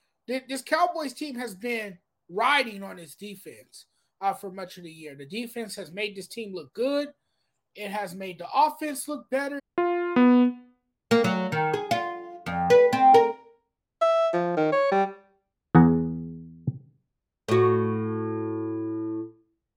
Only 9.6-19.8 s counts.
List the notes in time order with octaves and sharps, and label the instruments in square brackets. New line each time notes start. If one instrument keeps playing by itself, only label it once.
[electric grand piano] F4
B3
[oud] A#3
F#3
D#3
G#4
F4
F2
B4
C4
A#4
[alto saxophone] E5
F3
D#3
C#5
G3
[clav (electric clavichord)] E2 G#4 F#5 A#5
[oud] A2 F#4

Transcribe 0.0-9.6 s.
This Cowboys team has been riding on its defense uh, for much of the year. The defense has made this team look good. It has made the offense look better.